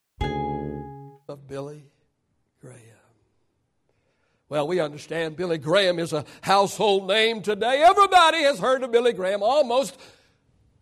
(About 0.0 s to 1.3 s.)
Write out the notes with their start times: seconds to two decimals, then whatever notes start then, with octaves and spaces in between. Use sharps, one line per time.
0.21 D2 C#3 G#4 G#5